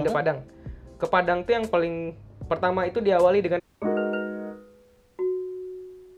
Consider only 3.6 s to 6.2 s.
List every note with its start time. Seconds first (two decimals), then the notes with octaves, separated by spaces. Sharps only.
3.82 G#3 D#4 F#4 G#4 A#4
3.97 B4
4.13 B4
5.19 F#4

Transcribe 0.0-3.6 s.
Indo kan? Padang. Ke Padang tuh yang paling pertama itu diawali dengan